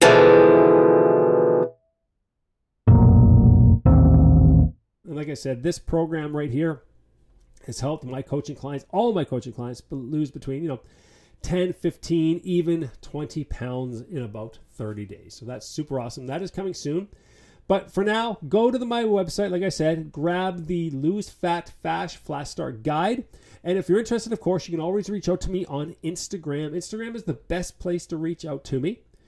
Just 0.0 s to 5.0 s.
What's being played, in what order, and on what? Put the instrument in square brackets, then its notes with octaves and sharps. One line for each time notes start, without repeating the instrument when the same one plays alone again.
[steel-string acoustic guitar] B2 D3 E3 F3 G#3
[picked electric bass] F1 B1 F#2 A#2
D#1 A1 D#2 C4